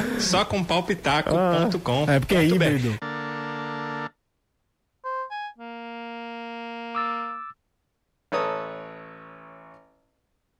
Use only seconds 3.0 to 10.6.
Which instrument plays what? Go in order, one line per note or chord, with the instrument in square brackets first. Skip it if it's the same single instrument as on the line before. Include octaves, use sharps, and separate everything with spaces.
[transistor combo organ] D3 A#3 A4
[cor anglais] C5
G#5
A#3
[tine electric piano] D6 E6 A6
[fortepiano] A1 A4 B4 C#5 A#5 D#6